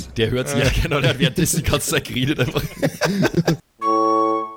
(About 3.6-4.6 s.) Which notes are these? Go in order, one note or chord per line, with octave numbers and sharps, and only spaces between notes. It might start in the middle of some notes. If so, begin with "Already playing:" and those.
A2 C#6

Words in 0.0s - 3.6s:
Der hört sich ja genau, der hat währenddessen die ganze Zeit geredet einfach.